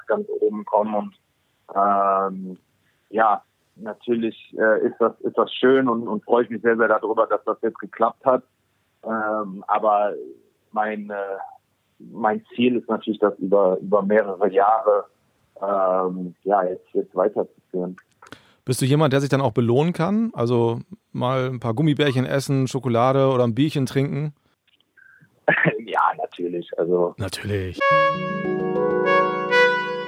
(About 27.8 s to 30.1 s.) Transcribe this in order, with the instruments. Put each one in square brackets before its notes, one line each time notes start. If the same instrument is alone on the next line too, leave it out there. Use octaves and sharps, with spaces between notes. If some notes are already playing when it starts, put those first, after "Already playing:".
Already playing: [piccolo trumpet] C#5
[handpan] D#3
F#3
G#3
D#4 F#4
F#4 A#4
G#4 B4
F#4 A#4
[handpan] F#4 A#4 [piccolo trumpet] C#5
[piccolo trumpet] B4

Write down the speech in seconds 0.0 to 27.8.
ganz oben kommen und ähm, ja, natürlich äh, ist das ist das schön und, und freue ich mich sehr sehr darüber, dass das jetzt geklappt hat. Ähm, aber mein äh, mein Ziel ist natürlich, das über über mehrere Jahre ähm, ja jetzt jetzt weiterzuführen. Bist du jemand, der sich dann auch belohnen kann? Also mal ein paar Gummibärchen essen, Schokolade oder ein Bierchen trinken? ja, natürlich. Also natürlich.